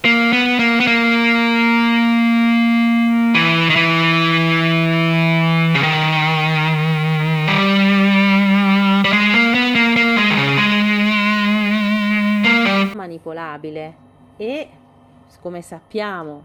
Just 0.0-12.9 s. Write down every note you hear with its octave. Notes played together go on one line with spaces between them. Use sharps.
A#3
B3
A#3
B3
A#3
E3
D#3
E3
C#3
D#3
G3
G3
G#3
A#3
B3
A#3
A#3
G#3
D#3
C#3
G#3
A#3
G3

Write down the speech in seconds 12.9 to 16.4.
manipolabile e come sappiamo,